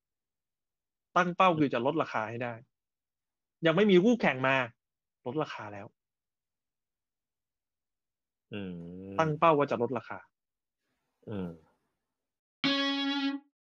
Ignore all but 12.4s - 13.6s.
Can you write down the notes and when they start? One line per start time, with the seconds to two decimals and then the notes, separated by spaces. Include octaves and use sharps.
12.65 C#4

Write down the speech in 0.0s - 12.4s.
ตั้งเป้าคือจะลดราคาให้ได้ยังไม่มีคู่แข่งมาลดราคาแล้วอืมตั้งเป้าว่าจะลดราคาอืม